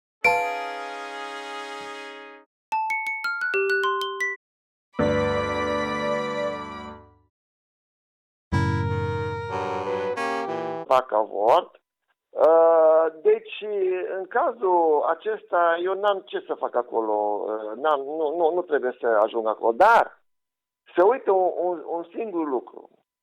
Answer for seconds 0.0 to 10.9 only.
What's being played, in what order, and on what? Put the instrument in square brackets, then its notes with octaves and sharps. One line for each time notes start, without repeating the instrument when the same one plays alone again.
[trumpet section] C#4 D#4 G#4 [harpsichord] F4 [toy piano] B4 A5 [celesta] D7
[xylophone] A5
C#7
C#7
F6
F#6
G4
F#6
C6
G7
B6
[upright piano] G1 D2 [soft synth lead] B4 [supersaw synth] D5 B6 [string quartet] B5 D6
[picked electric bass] F#2 A2 C#3 [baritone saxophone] E4 [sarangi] A#4
[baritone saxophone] D#3
[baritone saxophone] G2 [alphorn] F#3
[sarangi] F#3 [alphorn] B4
[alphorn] A#3 [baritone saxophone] C#4 [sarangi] G4
[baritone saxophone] A#2 [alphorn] E3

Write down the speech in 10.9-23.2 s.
facă avort. Uh, deci, în cazul acesta, eu n-am ce să fac acolo, uh, n-am, nu, nu, nu trebuie să ajung acolo. Dar, se uită un, un, un singur lucru,